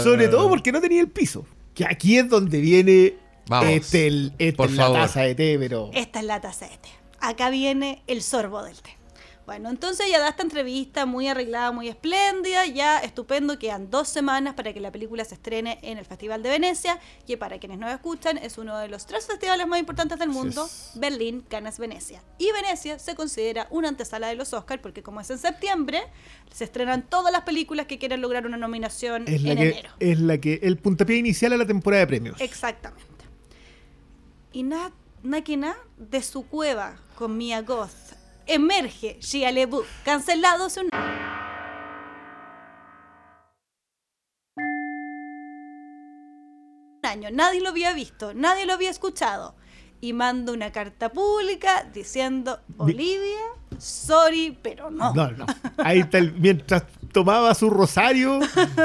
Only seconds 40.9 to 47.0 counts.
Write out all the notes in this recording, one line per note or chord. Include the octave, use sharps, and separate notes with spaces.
A1 E2 G2 G#3
D4 F#5 A6 C7